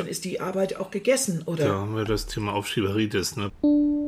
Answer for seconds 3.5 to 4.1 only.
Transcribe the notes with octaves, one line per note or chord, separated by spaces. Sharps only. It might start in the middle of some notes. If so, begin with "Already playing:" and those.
D4